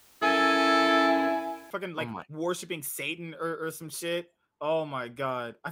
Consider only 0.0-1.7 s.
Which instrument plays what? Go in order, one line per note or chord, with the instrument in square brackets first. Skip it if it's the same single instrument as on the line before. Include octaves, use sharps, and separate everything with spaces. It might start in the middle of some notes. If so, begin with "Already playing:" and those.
[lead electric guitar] C#4 A#4 [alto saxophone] E4 [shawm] A4 [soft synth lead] G#5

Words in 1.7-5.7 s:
fucking like my- worshiping Satan or, or some shit. Oh my god, I